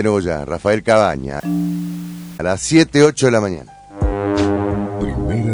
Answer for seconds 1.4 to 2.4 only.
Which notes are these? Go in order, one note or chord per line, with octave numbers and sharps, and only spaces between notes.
F3 D4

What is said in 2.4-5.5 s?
a las 7, 8 de la mañana. Primera